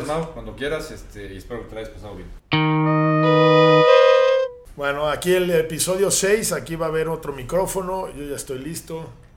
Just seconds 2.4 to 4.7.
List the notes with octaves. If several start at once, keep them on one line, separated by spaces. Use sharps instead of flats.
D#3
D#5
B4
C5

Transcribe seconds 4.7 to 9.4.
Bueno, aquí el episodio 6, aquí va a haber otro micrófono, yo ya estoy listo.